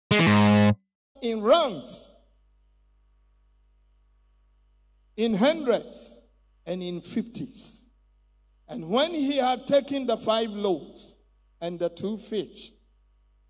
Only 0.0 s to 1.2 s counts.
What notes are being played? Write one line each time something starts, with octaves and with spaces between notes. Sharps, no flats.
G#3
E3
G#2